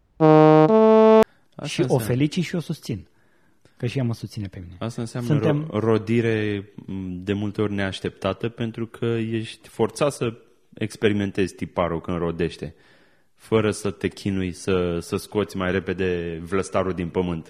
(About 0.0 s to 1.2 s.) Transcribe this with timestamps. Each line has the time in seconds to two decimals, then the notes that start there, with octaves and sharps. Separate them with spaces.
0.21 D#3
0.69 A3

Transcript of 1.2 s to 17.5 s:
Asta și înseamnă... o felicit și o susțin. Că și ea mă susține pe mine. Asta înseamnă Suntem... rodire de multe ori neașteptată pentru că ești forțat să experimentezi tiparul când rodește fără să te chinui să, să scoți mai repede vlăstarul din pământ.